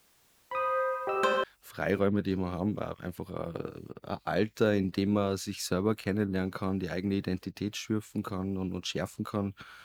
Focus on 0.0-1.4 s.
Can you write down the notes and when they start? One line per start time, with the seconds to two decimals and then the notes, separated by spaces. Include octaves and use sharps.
0.51 C5 B5 D#6
1.07 G4 D#5 E6
1.23 C5 D5